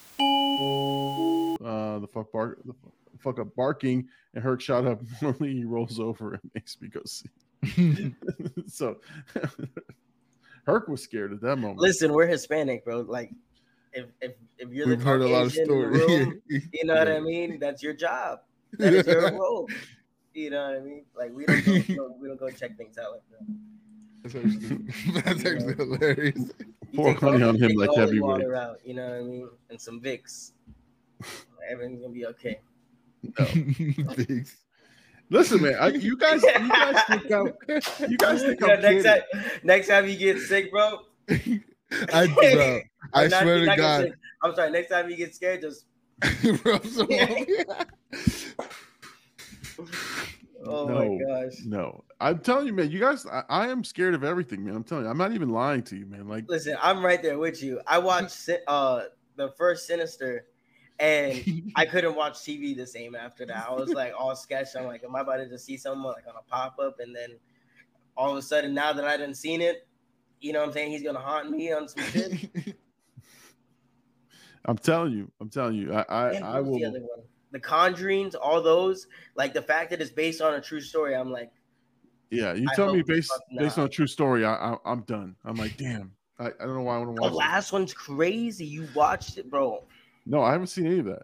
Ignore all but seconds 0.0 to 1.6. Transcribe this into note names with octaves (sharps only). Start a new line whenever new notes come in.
C#4 G#5 F#7
C#3
E4